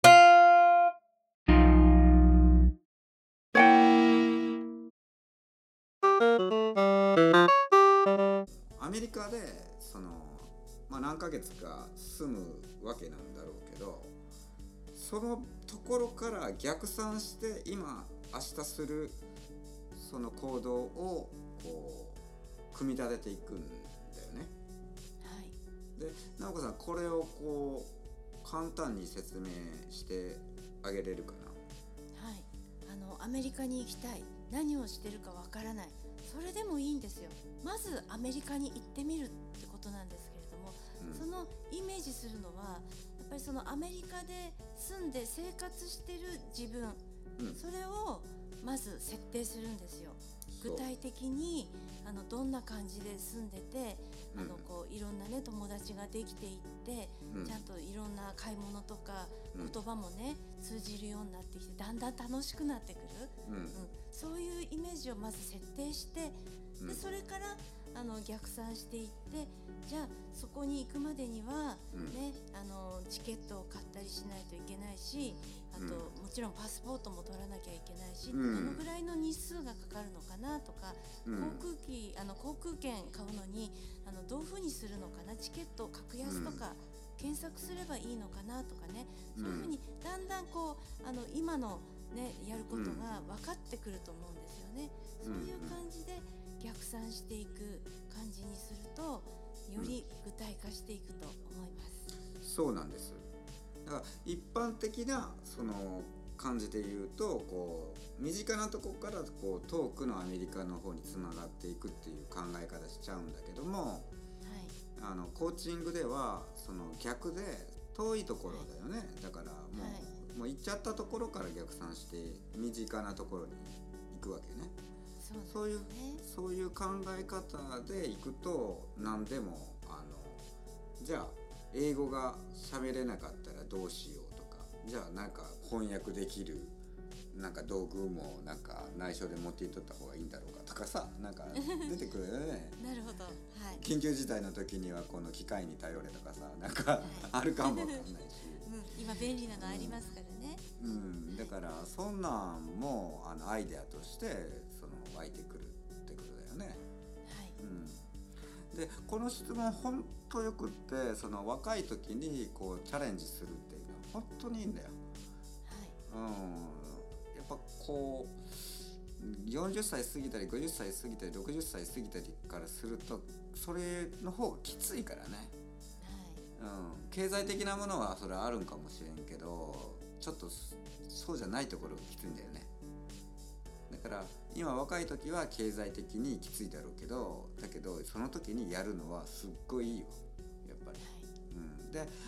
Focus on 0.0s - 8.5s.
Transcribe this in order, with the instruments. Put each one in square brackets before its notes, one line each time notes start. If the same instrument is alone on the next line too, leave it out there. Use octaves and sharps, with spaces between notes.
[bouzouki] F4
[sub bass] B1 [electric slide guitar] F3 D#4 F4
[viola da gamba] A#3 E4 [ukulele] C#5 F#5 G5
[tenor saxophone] G4
A#3
F#3
A3
G3
E3
F3
C#5
G4
G3
G3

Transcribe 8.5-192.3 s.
アメリカで、その、まあ何ヶ月か住むわけなんだろうけど、そのところから逆算して今明日するその行動をこう組み立てていくんだよね。はいで直子さんこれをこう簡単に説明してあげれるかな。はい、あのアメリカに行きたい。何をしてるかわからない。それでもいいんですよ。まずアメリカに行ってみるってことなんですけれども、うん。そのイメージするのはやっぱりそのアメリカで住んで生活してる自分。うん。それをまず設定するんですよ具体的にあのどんな感じで住んでてあのうんこういろんなね友達ができていって、うん。ちゃんといろんな買い物とかうん。言葉もね通じるようになってきてだんだん楽しくなってくる、うん。うん、そういうイメージをまず設定してうん。でそれからあの逆算していってじゃあそこに行くまでには、うん。ねあのチケットを買ったりしないといけないしあと、うんもちろんパスポートも取らなきゃいけないし、うん。どのぐらいの日数がかかるのかなとか、うん。航空機あの航空券買うのにあのどういうふうにするのかなチケット格安とか、検索すればいいのかなとかねそういうふうにだんだんこうあの今の、ね、やることが分かってくると思うんですよね。そういう感じで逆算していく感じにするとより具体化していくと思います。そうなんですだから一般的なその感じで言うとこう身近なとこからこう遠くのアメリカの方につながっていくっていう考え方しちゃうんだけどもはい。あのコーチングではその逆で遠いところだよね。だからもう、はい。もう行っちゃったところから逆算して身近なところに行くわけね。そうなんですそういうねそういう考え方で行くと何でもあのじゃあ英語が喋れなかったらどうしようとか。じゃあなんか翻訳できるなんか道具もなんか内緒で持っていっとった方がいいんだろうかとかさ。なんか出てくるよね。なるほど。はい、緊急事態の時にはこの機械に頼れとかさ。なんかあるかもわかんないし、うん、今便利なのありますからね、うん、だからそんなんもあのアイデアとしてその湧いてくるってことだよね。はい。うん、でこの質問本当よくってその若い時にこうチャレンジするっていうのは本当にいいんだよ。はい。うん、やっぱこう40歳過ぎたり50歳過ぎたり60歳過ぎたりからすると それの方がきついからね。はうん、経済的なものはそれはあるんかもしれんけどちょっとそそうじゃないところがきついんだよねだから今若い時は経済的にきついだろうけどだけどその時にやるのはすっごいいいよ。やっぱり。うん、で